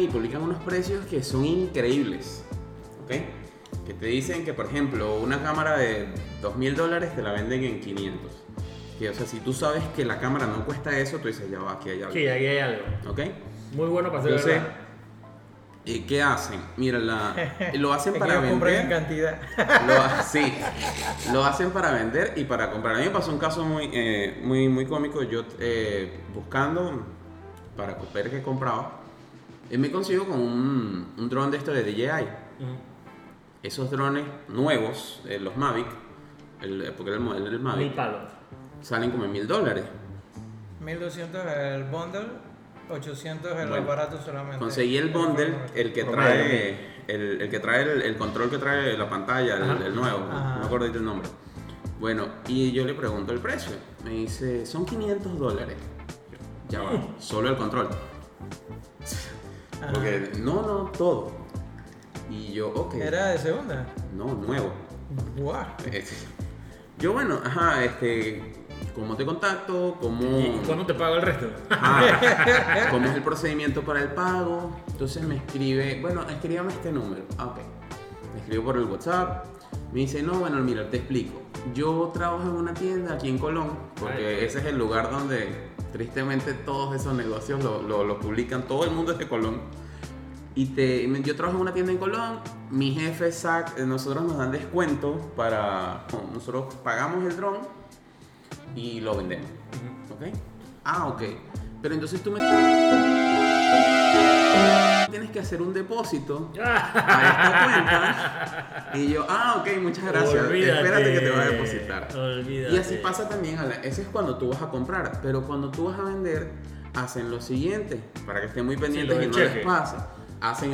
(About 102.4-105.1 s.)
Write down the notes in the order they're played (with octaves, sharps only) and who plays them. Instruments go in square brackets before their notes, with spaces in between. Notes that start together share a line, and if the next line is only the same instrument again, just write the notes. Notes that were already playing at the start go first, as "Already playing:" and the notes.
Already playing: [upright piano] C4 E4 [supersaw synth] E5 F#5
[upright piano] E4 G#4
[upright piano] C4 [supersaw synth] F5 G5
[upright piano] E4 G#4 [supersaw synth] E5 F#5
[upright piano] C4 [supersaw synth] D#5 F5
[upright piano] E4 G#4 [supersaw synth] D5 E5
[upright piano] G3